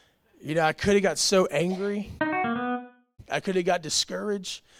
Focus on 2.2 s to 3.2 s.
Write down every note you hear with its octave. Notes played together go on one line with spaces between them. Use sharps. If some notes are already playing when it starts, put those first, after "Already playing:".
D#4
F#4
A#3
B3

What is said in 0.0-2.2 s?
You know, I could have got so angry.